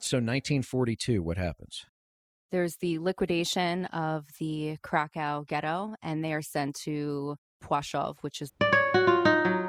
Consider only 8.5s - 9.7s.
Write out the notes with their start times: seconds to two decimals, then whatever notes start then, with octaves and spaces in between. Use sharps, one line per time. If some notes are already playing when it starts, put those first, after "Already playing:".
8.61 D5
8.72 C#5
8.94 F#4
9.07 F4
9.25 D#4
9.45 F#3